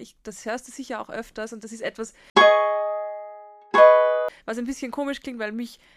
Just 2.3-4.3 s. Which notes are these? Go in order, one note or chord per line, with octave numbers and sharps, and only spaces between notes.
G#4 D#5 C#6
G#4 B4 D#5 C#6